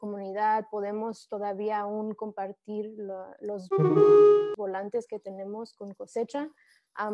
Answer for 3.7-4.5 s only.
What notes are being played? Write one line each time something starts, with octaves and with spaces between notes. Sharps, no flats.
G4
D#3
F#4
D#4
G#4